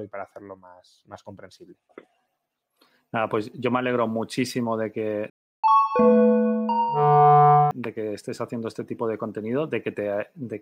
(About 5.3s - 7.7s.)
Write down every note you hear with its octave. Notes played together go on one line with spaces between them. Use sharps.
A5 C#6
A3 B4
A#5
D3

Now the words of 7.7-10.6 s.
de que estés haciendo este tipo de contenido, de que, te, de